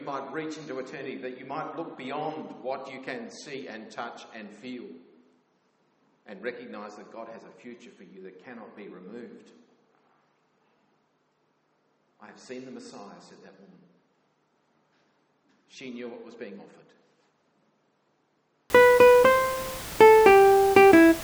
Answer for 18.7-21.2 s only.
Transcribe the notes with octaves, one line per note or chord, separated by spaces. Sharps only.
B4
B4
C5
A4
G4
G4
E4